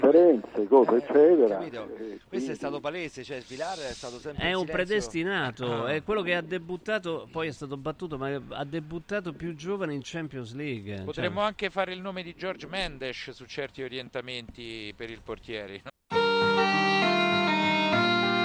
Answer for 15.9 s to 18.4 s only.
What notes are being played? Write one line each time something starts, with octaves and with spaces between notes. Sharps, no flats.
G2 A#4
G2
G4
D#3
A3 F4
G2
D#4
G2
A#2 F4
G4